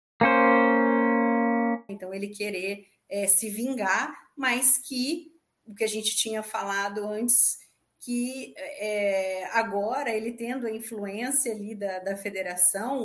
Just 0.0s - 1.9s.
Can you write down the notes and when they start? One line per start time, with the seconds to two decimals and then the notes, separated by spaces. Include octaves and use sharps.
0.21 A#3 C#4 C5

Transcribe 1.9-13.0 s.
Então ele querer é, se vingar, mas que o que a gente tinha falado antes, que é, agora ele tendo a influência ali da, da federação,